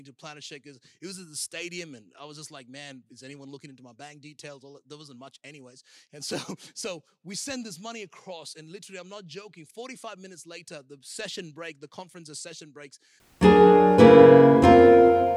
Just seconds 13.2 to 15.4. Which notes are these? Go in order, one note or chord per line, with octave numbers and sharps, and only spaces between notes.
F#3 D4 G#4 A#4
C#3 A#3 E4 B4
C4 F4 A#4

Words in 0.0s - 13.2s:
into Planetshakers. It was at the stadium and I was just like, man, is anyone looking into my bank details? There wasn't much anyways. And so, so we send this money across and literally, I'm not joking, 45 minutes later, the session break, the conference session breaks,